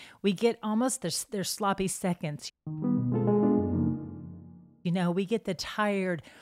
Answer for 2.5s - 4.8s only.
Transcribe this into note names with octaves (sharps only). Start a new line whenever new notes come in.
D#3
G3 B3
B2
G#3 C4 F4 A4
G#3
B3 D4 F4
F#2
C#3 F3 A#3 D#4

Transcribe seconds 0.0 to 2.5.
we get almost their, their sloppy seconds.